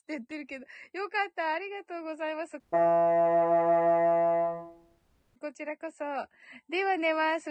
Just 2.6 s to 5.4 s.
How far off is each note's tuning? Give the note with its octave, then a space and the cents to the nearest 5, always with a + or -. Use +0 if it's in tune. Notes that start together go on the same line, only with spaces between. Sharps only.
E3 +40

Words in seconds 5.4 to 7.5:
こちらこそ。では寝ます。